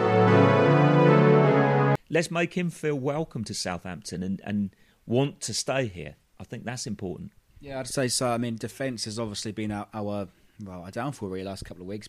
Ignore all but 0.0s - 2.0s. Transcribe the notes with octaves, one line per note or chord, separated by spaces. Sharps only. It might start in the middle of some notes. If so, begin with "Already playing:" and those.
Already playing: A2 F#3 B3 A4
C#3 F3 A3 C#4 B4
D3 F3 B3
D3 F#3 A3 A4
C#3 G#3 B3 G#4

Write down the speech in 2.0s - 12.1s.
Let's make him feel welcome to Southampton and and want to stay here. I think that's important. Yeah, I'd say so. I mean, defence has obviously been our, our well, our downfall really last couple of weeks.